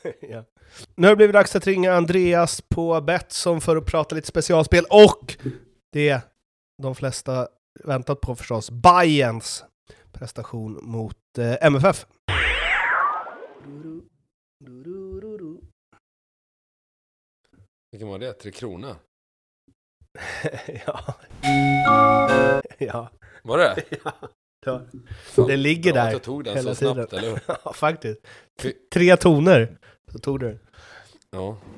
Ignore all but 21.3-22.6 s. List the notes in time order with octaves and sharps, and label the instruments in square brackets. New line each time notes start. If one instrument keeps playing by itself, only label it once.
[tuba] C#3 [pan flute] F#5
[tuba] A2 [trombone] C#4 [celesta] D6 F6
[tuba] A#2 [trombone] C#3 [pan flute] C5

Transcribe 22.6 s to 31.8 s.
ja, Var det? ja. Fan, Det ligger bra där jag tog den hela så snabbt, tiden. eller hur? ja, faktiskt. Fy- Tre toner, så tog du Ja,